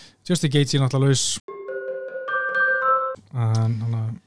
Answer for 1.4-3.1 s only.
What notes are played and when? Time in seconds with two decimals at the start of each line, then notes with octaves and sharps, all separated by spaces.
1.48 G4
1.68 C5
1.88 C5
2.08 C5
2.28 C5 D6 G6
2.49 C5
2.55 D6 G6
2.68 C5
2.82 C6 E6
2.88 C5